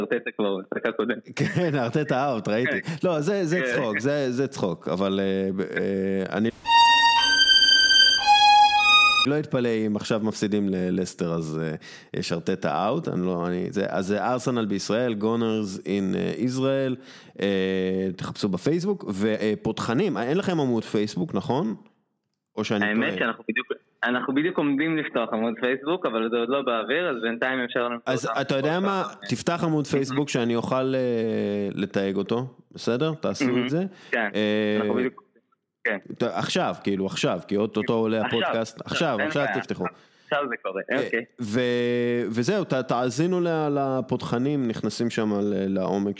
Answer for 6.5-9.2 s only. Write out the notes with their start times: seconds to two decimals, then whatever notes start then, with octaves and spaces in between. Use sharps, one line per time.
6.68 A#5
7.23 G6
8.23 G#5
8.81 D#6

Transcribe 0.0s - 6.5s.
ארטטה כבר במשחק הקודם. כן, ארטטה אאוט, ראיתי. לא, זה צחוק, זה צחוק, אבל אני